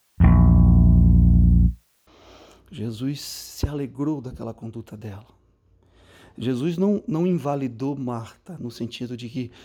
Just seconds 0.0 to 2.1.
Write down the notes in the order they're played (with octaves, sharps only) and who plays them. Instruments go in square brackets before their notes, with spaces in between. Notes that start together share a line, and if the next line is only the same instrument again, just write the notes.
[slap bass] A#1 E2